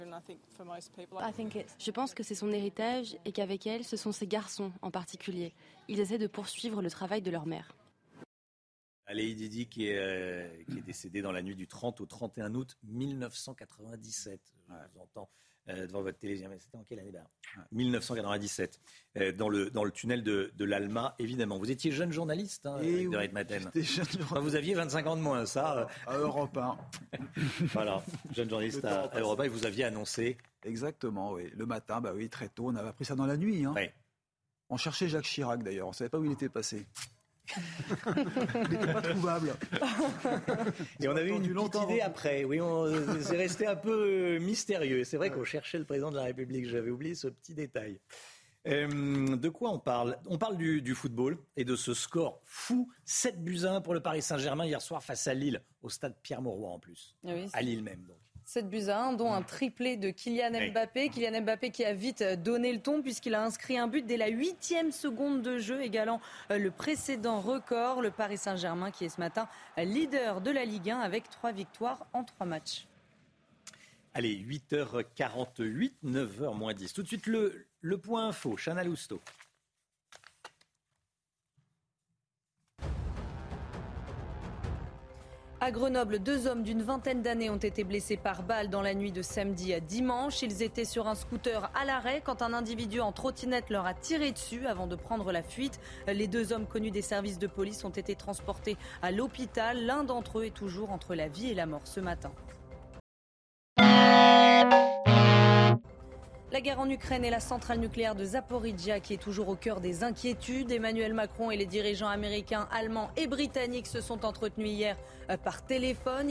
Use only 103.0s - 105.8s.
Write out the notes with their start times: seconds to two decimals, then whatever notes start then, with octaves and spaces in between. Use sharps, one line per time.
103.79 G#3 B3 C#5 F5
104.71 C#5 G5 A#5
105.07 A#2 G#3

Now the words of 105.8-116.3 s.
La guerre en Ukraine et la centrale nucléaire de Zaporizhia qui est toujours au cœur des inquiétudes. Emmanuel Macron et les dirigeants américains, allemands et britanniques se sont entretenus hier euh, par téléphone.